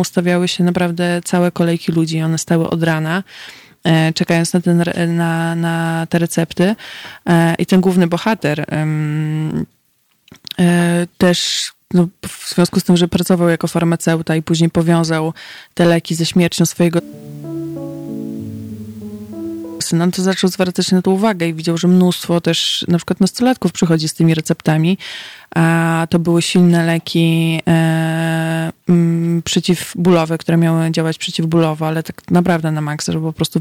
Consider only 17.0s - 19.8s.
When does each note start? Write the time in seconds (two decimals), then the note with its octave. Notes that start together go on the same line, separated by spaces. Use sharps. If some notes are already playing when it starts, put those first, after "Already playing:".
Already playing: A3 D4
17.13 D3
17.44 E4
17.76 C#4
18.08 A3
18.39 G#2
18.70 G#3
19.02 G#3
19.33 E4
19.64 B4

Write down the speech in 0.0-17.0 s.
ustawiały się naprawdę całe kolejki ludzi, one stały od rana e, czekając na, ten, na, na te recepty. E, I ten główny bohater też no, w związku z tym, że pracował jako farmaceuta i później powiązał te leki ze śmiercią swojego